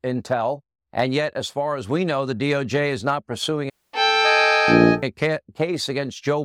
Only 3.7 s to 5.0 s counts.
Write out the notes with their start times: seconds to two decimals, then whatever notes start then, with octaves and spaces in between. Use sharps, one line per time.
3.95 A4 G5
4.25 D#5 G#5
4.68 A#1